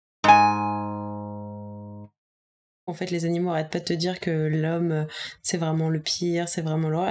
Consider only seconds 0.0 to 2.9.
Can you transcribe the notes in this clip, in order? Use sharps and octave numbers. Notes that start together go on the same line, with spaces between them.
G#2 G#5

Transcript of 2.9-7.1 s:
En fait, les animaux arrêtent pas de te dire que l'homme euh, c'est vraiment le pire, c'est vraiment l'horreur.